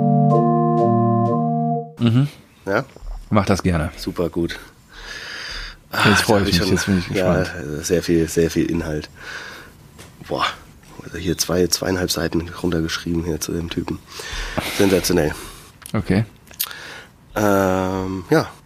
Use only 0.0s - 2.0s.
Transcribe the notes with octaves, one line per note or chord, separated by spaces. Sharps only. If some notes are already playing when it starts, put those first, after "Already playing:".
Already playing: D3 G3 A#3
D#3 A#3 F4
A#2 G3 A#3
D#3 A#3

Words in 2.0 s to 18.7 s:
Mhm. Ja, Mach das gerne. super gut. Jetzt freue ich mich, jetzt bin ich Ja, gespannt. sehr viel, sehr viel Inhalt. Boah, also hier zwei, zweieinhalb Seiten runtergeschrieben hier zu dem Typen. Sensationell. Okay. Ähm, ja,